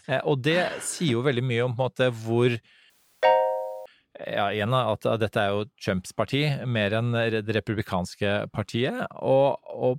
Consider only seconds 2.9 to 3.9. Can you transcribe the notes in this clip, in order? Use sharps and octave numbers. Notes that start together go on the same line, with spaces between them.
C5 D#5 F#5 A#5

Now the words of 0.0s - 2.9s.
Og det sier jo veldig mye om på en måte hvor